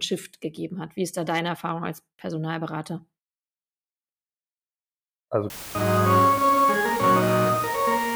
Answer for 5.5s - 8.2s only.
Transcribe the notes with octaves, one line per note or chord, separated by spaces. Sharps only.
G#2 F#3 D#4 D#5
C#4 C#5
C#4 C#5
C#4 C#5
G#3 G#4
A#3 A#4
A#2 F#3 C#4 C#5
D#4 D#5
A#4
C#5
A#3 A#4